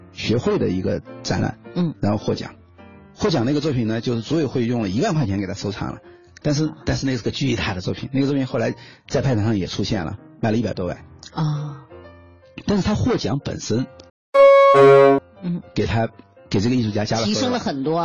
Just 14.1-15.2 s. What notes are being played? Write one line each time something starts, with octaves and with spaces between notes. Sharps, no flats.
C#5
C#3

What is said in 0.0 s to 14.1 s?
学会的一个展览。嗯，然后获奖，获奖那个作品呢，就是组委会用了一万块钱给他收藏了。但是，但是那是个巨大的作品，那个作品后来在拍场上也出现了，卖了一百多万。啊，但是他获奖本身，